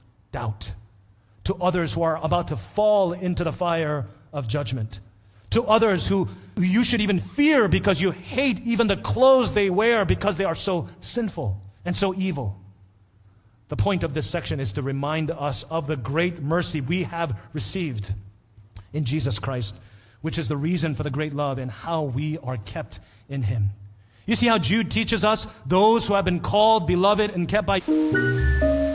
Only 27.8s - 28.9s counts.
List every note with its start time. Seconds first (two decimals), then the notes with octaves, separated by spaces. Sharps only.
27.88 D#4 A#4
28.12 B2 G4 F#6 A#6
28.38 C#2 A6
28.62 C#4 D#5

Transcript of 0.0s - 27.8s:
doubt, to others who are about to fall into the fire of judgment to others who you should even fear because you hate even the clothes they wear because they are so sinful and so evil. The point of this section is to remind us of the great mercy we have received in Jesus Christ, which is the reason for the great love and how we are kept in Him. You see how Jude teaches us those who have been called, beloved, and kept by